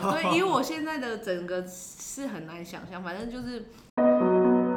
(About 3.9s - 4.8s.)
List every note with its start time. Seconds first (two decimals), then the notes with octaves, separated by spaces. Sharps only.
3.97 B3 D#5
4.20 F#3
4.45 B3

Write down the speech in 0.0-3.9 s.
票对，以我现在的整个是很难想象，反正就是，